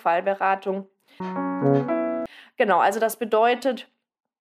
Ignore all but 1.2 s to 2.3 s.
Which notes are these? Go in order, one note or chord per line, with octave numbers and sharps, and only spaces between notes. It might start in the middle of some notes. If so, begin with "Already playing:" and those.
Already playing: F#3
C#4
C#3 B3
E4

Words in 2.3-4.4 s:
Genau, also das bedeutet,